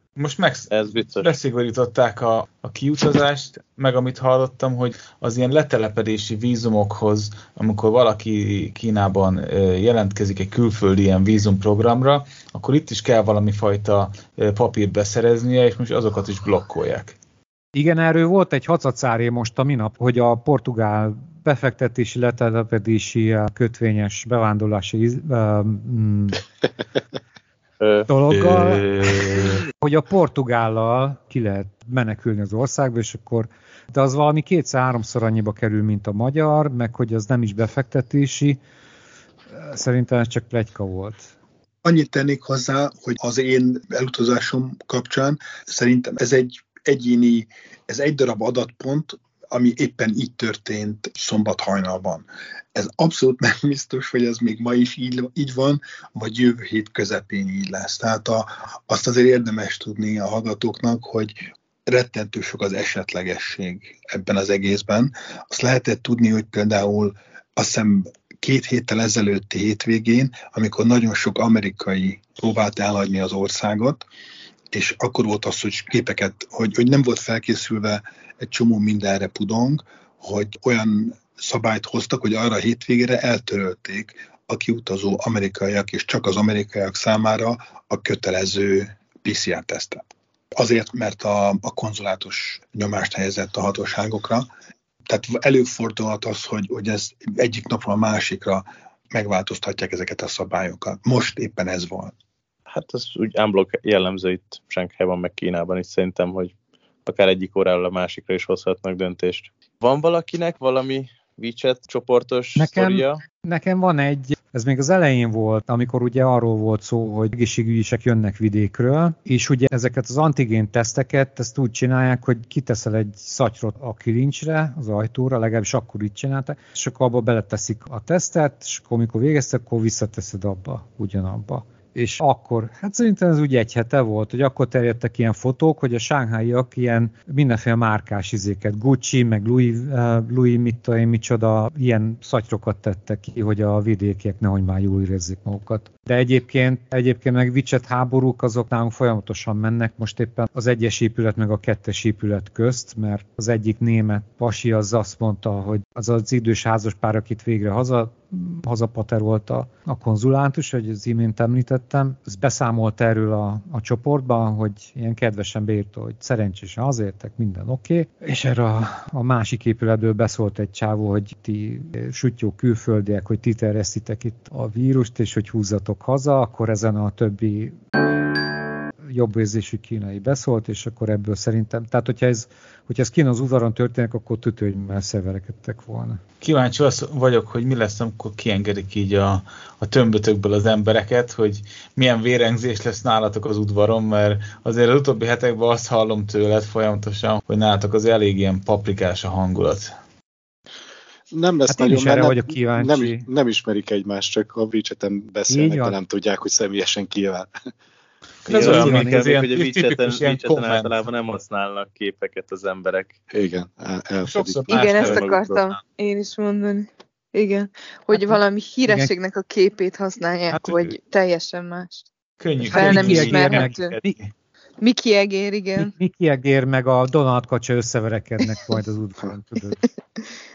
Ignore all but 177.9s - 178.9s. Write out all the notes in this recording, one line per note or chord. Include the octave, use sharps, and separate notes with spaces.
D2 D3 F#3 G6
G#6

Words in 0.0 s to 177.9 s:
Most meg Ez biztos. beszigorították a, a kiutazást, meg amit hallottam, hogy az ilyen letelepedési vízumokhoz, amikor valaki Kínában jelentkezik egy külföldi ilyen vízumprogramra, akkor itt is kell valami fajta papírt beszereznie, és most azokat is blokkolják. Igen, erről volt egy hacacáré most a minap, hogy a portugál befektetési, letelepedési, kötvényes bevándorlási Ö, dologgal, hogy a portugállal ki lehet menekülni az országba, és akkor, de az valami kétszer-háromszor annyiba kerül, mint a magyar, meg hogy az nem is befektetési. Szerintem ez csak plegyka volt. Annyit tennék hozzá, hogy az én elutazásom kapcsán szerintem ez egy egyéni, ez egy darab adatpont, ami éppen így történt szombat hajnalban. Ez abszolút nem biztos, hogy ez még ma is így, így van, vagy jövő hét közepén így lesz. Tehát a, azt azért érdemes tudni a hallgatóknak, hogy rettentő sok az esetlegesség ebben az egészben. Azt lehetett tudni, hogy például azt hiszem két héttel ezelőtti hétvégén, amikor nagyon sok amerikai próbált elhagyni az országot, és akkor volt az, hogy képeket, hogy, hogy nem volt felkészülve egy csomó mindenre pudong, hogy olyan szabályt hoztak, hogy arra a hétvégére eltörölték a kiutazó amerikaiak, és csak az amerikaiak számára a kötelező PCR-tesztet. Azért, mert a, a konzulátus nyomást helyezett a hatóságokra. Tehát előfordulhat az, hogy, hogy ez egyik napról a másikra megváltoztatják ezeket a szabályokat. Most éppen ez van. Hát ez úgy unblock jellemző itt Sánkhájban, meg Kínában is szerintem, hogy akár egyik óráról a másikra is hozhatnak döntést. Van valakinek valami WeChat csoportos Nekem- sztoria? Nekem van egy, ez még az elején volt, amikor ugye arról volt szó, hogy egészségügyisek jönnek vidékről, és ugye ezeket az antigén teszteket, ezt úgy csinálják, hogy kiteszel egy szatyrot a kilincsre, az ajtóra, legalábbis akkor így csinálták, és akkor abba beleteszik a tesztet, és akkor amikor végeztek, akkor visszateszed abba, ugyanabba. És akkor, hát szerintem ez úgy egy hete volt, hogy akkor terjedtek ilyen fotók, hogy a sánghaiak ilyen mindenféle márkás izéket, Gucci, meg Louis, uh, Louis mit tudom micsoda, ilyen szatyrokat tettek ki, hogy a vidékiek nehogy már jól érezzék magukat. De egyébként, egyébként meg Vicset háborúk azok nálunk folyamatosan mennek, most éppen az egyes épület meg a kettes épület közt, mert az egyik német pasi az azt mondta, hogy az az idős házas pár, akit végre haza hazapaterolta a konzulántus, hogy az imént említettem, ez beszámolt erről a, a csoportban, hogy ilyen kedvesen beírta, hogy szerencsésen hazértek, minden oké, okay. és erre a, a másik épületből beszólt egy csávó, hogy ti sutyó külföldiek, hogy ti terjesztitek itt a vírust, és hogy húzzatok haza, akkor ezen a többi